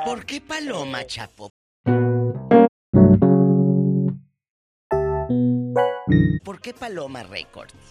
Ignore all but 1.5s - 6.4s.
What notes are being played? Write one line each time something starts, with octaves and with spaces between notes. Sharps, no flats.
A#2 B3 F#4
C2
G3 A#3 C#4
C2 G2 F#3 A3
C#3 F#3
D2 G4 E5 A5
B2 B3
B4 C#5 F#5 G#5 B5 F#6
B1 F#2 D3 E3 A#6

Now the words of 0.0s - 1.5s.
¿Por qué Paloma, Eh, Chapo?